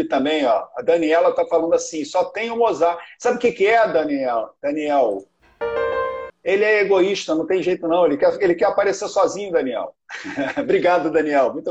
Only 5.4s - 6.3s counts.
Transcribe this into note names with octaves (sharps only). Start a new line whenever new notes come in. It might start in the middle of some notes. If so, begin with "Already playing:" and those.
A#4 D5
C5
C5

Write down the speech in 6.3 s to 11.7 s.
ele é egoísta, não tem jeito não. Ele quer, ele quer aparecer sozinho, Daniel. obrigado, Daniel. Muito